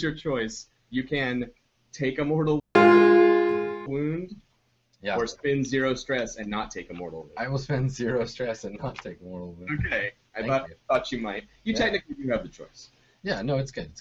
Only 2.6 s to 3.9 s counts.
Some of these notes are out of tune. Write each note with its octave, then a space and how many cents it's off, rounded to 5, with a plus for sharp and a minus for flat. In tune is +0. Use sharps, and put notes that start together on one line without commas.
G#3 -10 F4 +0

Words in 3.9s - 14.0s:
wound, yeah, or spend zero stress and not take a mortal wound. I will spend zero stress and not take mortal wound. okay, I thought you. thought you might. You Yeah. technically do have the choice. Yeah, no, it's good. It's